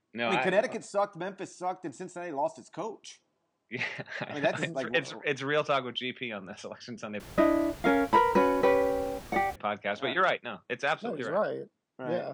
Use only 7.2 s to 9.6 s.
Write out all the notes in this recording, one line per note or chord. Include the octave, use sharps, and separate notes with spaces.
D4 E4 D#5
C#4 A#4 F5
A#4 B4 A#5 B5
C#4 F#4 B4
C#4 G4 B4
G4 D5 F#5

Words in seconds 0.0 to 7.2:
No. I mean, I, Connecticut sucked, Memphis sucked, and Cincinnati lost its coach. Yeah, I mean that's it's, like it's it's real talk with GP on this Election Sunday